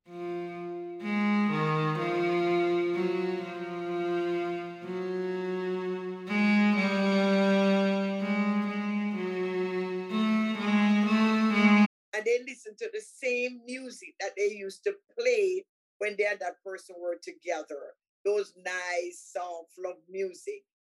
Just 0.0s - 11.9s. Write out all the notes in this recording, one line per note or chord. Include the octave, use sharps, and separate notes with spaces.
F3
G#3
D#3
F3
F#3
F3
F#3
G#3
G3
G#3
G#3
F#3
A3
G#3
A3
G#3